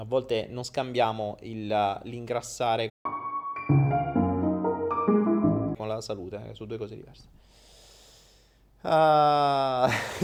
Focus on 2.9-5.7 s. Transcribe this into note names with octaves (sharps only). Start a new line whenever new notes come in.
C#6
D7
C#2
F5
F#2
D#4
A#4
D6
G#3
E4
A1